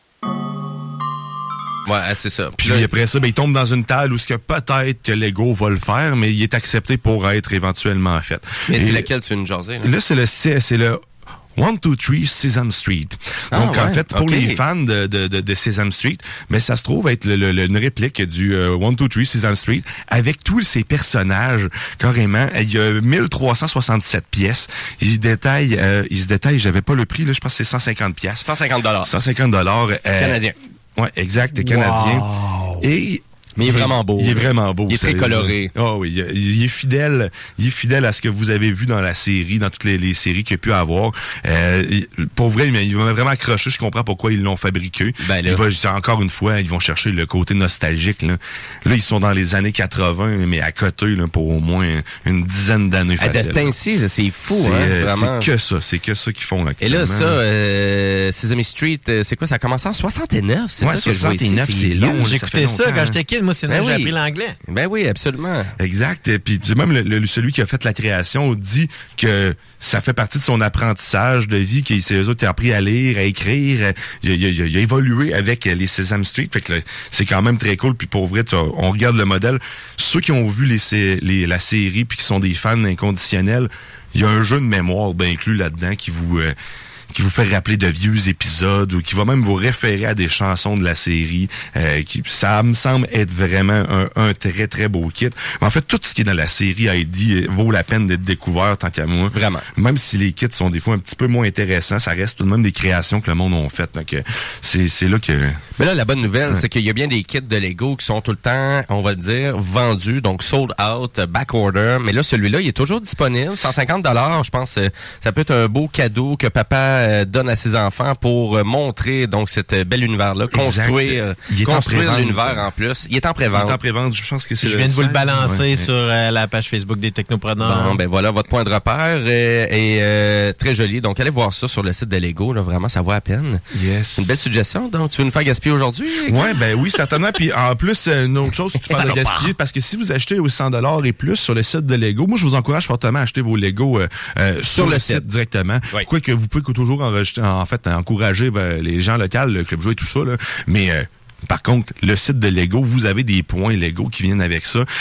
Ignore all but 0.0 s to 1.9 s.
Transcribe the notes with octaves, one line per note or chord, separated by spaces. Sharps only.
D3 G3 A#3 C#6 D#6
C6 D6
E6
D#6
D6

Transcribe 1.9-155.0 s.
Ouais, c'est ça. Puis là, après ça, ben, il tombe dans une table où ce que peut-être que Lego va le faire, mais il est accepté pour être éventuellement fait. mais Et- c'est laquelle tu veux nous jaser? là? Là, c'est le C- c'est le 123 Sesame Street. Ah, Donc, en fait, pour les fans de, de, de, de Sesame Street, mais ça se trouve être le, le- le- une réplique du euh, 123 Sesame Street avec tous ces personnages, carrément. Il y a 1367 pièces. Il se détaille, euh, il se détaille, j'avais pas le prix, là, je pense que c'est 150 pièces. 150 dollars. 150 dollars. euh, Canadien. Ouais, exact, canadien. Et Mais il est vraiment beau, Il est vraiment beau. Il est très coloré. Ah oui, il, est fidèle. Il est fidèle à ce que vous avez vu dans la série, dans toutes les, les séries qu'il a pu avoir. Euh, pour vrai, mais il m'a vraiment accroché. Je comprends pourquoi ils l'ont fabriqué. Ben là. il va, encore une fois, ils vont chercher le côté nostalgique. Là, là ils sont dans les années 80, mais à côté là, pour au moins une dizaine d'années. À. Destin c'est fou, C'est hein, euh, vraiment. c'est que ça, c'est que ça qu'ils font là. Et là, ça, euh, Sesame Street, euh, c'est quoi? Ça a commencé en 69, c'est Ouais, ça que je vois ici? 69, c'est long, ça J'écoutais ça, longtemps, quand j'étais kid. Moi, c'est là Ben j'ai oui. appris l'anglais. Ben oui, absolument. Exact. Et puis même le, le- celui qui a fait la création dit que ça fait partie de son apprentissage de vie, qu'il s'est eux autres qui a appris à lire, à écrire. Il a, il a- il a- il a évolué avec les Sesame Street. Fait que là, c'est quand même très cool. Puis pour vrai, on regarde le modèle. Ceux qui ont vu les, les- la série puis qui sont des fans inconditionnels, il y a un jeu de mémoire bien inclus là-dedans qui vous euh, qui vous fait rappeler de vieux épisodes ou qui va même vous référer à des chansons de la série. Euh, qui, ça me semble être vraiment un, un très, très beau kit. En fait, tout ce qui est dans la série Heidi euh, vaut la peine d'être découvert tant qu'à moi. Vraiment. Même si les kits sont des fois un petit peu moins intéressants, ça reste tout de même des créations que le monde a faites. Donc, euh, c'est c'est là que... Mais là, la bonne nouvelle, c'est qu'il y a bien des kits de Lego qui sont tout le temps, on va le dire, vendus, donc sold out, back order. Mais là, celui-là, il est toujours disponible. 150 dollars, je pense, euh, ça peut être un beau cadeau que papa euh, donne à ses enfants pour euh, montrer donc cet euh, bel univers-là, construire, Il est en construire pré-vente. l'univers en plus. Il est en Il est pré-vente. en pré-vente, je pense que c'est Je viens de vous le 16, balancer ouais. sur euh, la page Facebook des Technopreneurs. Bon, ben voilà, votre point de repère est, est, euh, très joli. Donc, allez voir ça sur le site de Lego. Là, vraiment, ça vaut à peine. Yes. Une belle suggestion. Donc, tu veux nous faire gaspiller aujourd'hui? Ouais, ben oui, certainement. Puis en plus, une autre chose, tu parles de gaspiller, parce que si vous achetez aux 100 dollars et plus sur le site de Lego, moi je vous encourage fortement à acheter vos Lego euh, sur, le site, directement. Oui. Quoique vous pouvez toujours en fait encourager euh, les gens locaux, le club joué et tout ça, là. mais euh, par contre, le site de Lego, vous avez des points Lego qui viennent avec ça.